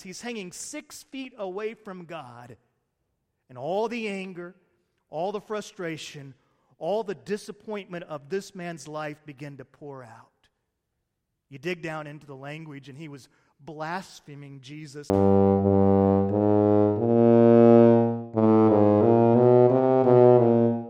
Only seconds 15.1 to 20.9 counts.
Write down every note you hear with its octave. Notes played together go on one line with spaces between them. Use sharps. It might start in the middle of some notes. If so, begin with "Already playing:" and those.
Already playing: G2
G2
G#2
A#2
A2
G#2
A#2
B2
C3
B2
A#2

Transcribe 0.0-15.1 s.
He's hanging six feet away from God. And all the anger, all the frustration, all the disappointment of this man's life began to pour out. You dig down into the language, and he was blaspheming Jesus.